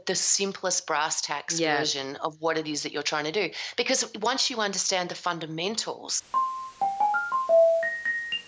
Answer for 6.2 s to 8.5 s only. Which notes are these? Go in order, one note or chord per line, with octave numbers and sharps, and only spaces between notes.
C6
G5
G#5
F6
C6
E5
A#6
A#6
F7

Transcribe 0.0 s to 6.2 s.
the simplest brass tacks yeah. version of what it is that you're trying to do because once you understand the fundamentals